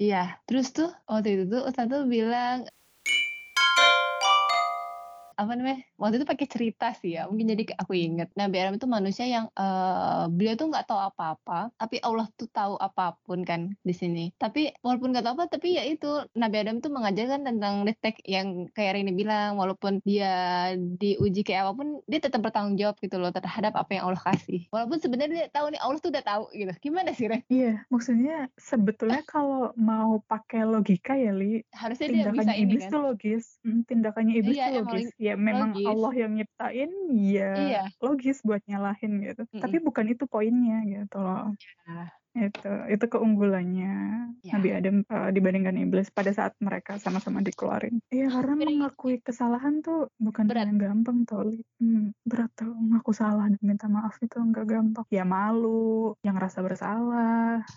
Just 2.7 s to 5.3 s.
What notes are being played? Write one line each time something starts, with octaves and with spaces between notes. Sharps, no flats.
C#7 D7 F#7
C6 F6 G#6 C#7
C5 D5 F5 C6 F6 D7
G5 B5 D6
F5 D#6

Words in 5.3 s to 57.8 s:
apa namanya? Waktu itu pakai cerita sih ya, mungkin jadi aku inget. Nabi Adam itu manusia yang eh, beliau tuh nggak tahu apa-apa, tapi Allah tuh tahu apa pun kan di sini. Tapi walaupun nggak tahu apa, tapi ya itu Nabi Adam tuh mengajarkan tentang detek yang kayak Rini bilang, walaupun dia diuji kayak apa pun, dia tetap bertanggung jawab gitu loh terhadap apa yang Allah kasih. Walaupun sebenarnya dia tahu nih Allah tuh udah tahu gitu. Gimana sih Ren? Iya, maksudnya sebetulnya kalau mau pakai logika ya Li, Harusnya dia bisa tindakannya ini iblis kan? tuh logis. Hmm, tindakannya iblis Iya, tuh logis. Ya memang logis. Allah yang nyiptain, ya Iya. logis buat nyalahin gitu. Mm-mm. Tapi bukan itu poinnya gitu loh. Ya. Itu itu keunggulannya Ya. Nabi Adam eh, dibandingkan iblis pada saat mereka sama-sama dikeluarin. Iya, karena Tapi- mengakui kesalahan tuh bukan Berat. yang gampang tuh. Hmm, berat tuh ngaku salah dan minta maaf itu enggak gampang. Ya malu, yang rasa bersalah.